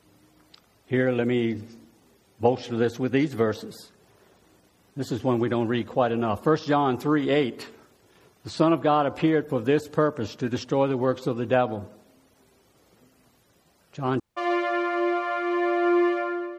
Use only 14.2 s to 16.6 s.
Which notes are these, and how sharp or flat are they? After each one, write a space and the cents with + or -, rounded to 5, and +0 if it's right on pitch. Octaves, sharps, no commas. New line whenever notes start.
F4 +0 D5 -5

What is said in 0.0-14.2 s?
Here, let me bolster this with these verses. This is one we don't read quite enough. 1 John 3 8. The Son of God appeared for this purpose to destroy the works of the devil. John